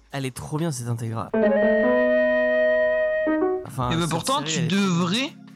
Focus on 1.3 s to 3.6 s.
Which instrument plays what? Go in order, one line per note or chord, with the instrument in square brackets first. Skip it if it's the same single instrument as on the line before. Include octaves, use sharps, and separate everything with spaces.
[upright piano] A3
[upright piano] G#3 [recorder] D#5
[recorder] C#5
D#5
[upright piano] A3
B3
D#4
F#4